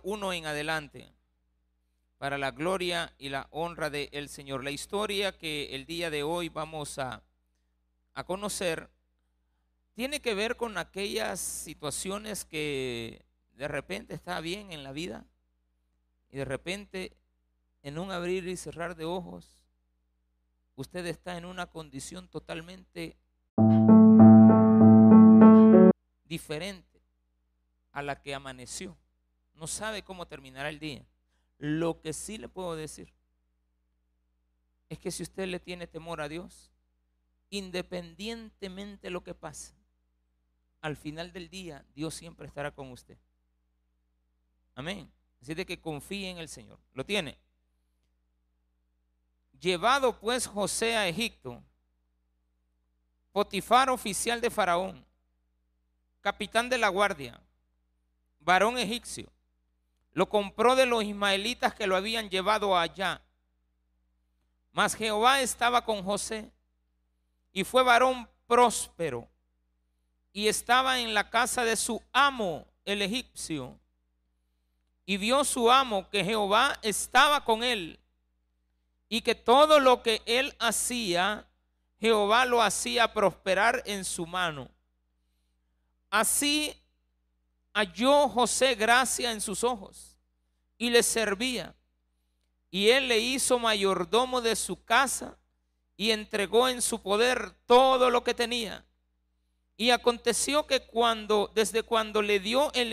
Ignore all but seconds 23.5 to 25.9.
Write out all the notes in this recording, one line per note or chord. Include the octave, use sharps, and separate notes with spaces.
A2
A3
A2
A3
A2
A3
A3
F#3